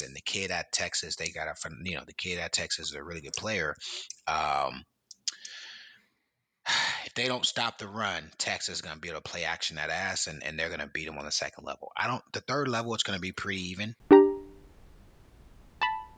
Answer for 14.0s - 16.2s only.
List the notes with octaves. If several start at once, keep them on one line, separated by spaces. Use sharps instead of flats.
D4 G4 A#5
A5 B5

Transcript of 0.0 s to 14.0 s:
And the kid at Texas, they got a you know the kid at Texas is a really good player. Um, if they don't stop the run, Texas is going to be able to play action that ass, and, and they're going to beat them on the second level. I don't. The third level, it's going to be pretty even.